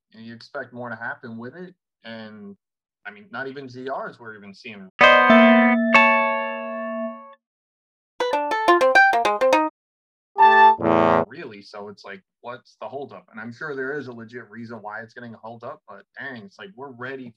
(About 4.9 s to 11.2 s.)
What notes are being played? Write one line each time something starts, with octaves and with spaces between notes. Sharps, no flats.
B3 C5 D5 D#5
A#3 E5 A6
C#5 A5
B4
D4
A4
F4
C4
G5
A#3
G#3
C4
D#4
A3 G4 A5
E2 A2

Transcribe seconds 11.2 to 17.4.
really. So it's like, what's the holdup? And I'm sure there is a legit reason why it's getting a holdup, but dang, it's like we're ready